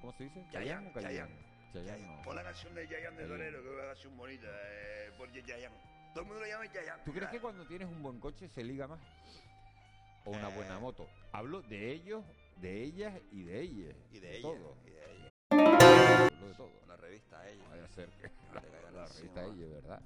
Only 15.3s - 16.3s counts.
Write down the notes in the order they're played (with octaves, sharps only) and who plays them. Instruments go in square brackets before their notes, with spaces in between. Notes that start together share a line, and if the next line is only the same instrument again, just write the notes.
[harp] D4
D#4
E4
F4
[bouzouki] F3 [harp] E4 F#4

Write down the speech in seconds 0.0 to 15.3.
¿Cómo se dice? Chayanne, o Cayenne? Chayanne. Chayanne, no. Pon la canción de Chayanne de. Torero, que es una canción bonita, eh, porque Chayanne. Todo el mundo lo llama Chayanne. ¿Tú crees que cuando tienes un buen coche se liga más? O una Eh. buena moto. Hablo de ellos, de ellas y de ellas. Y de ella. Todo. Y de ella.